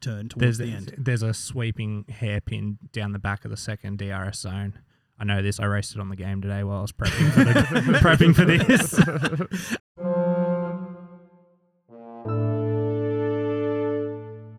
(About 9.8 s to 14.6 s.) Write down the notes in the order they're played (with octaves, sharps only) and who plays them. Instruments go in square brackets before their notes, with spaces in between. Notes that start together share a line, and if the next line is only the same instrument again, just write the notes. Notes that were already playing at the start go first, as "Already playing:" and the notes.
[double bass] F3 F#3
[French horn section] A#2
[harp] A2 E6 [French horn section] D4 A4